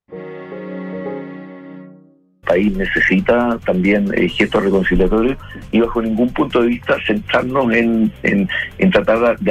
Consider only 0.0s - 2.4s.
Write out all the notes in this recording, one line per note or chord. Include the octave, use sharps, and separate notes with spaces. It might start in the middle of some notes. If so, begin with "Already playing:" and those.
D#3 F#3 C#4 F#4 A#4
G#4 C5
A#4 C#5
G#4 C5